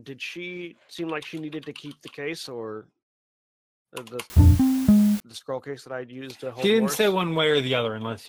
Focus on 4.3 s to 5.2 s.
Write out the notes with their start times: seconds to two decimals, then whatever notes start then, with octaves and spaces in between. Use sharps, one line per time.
4.37 D#1 F2 D4
4.59 C4
4.88 G#3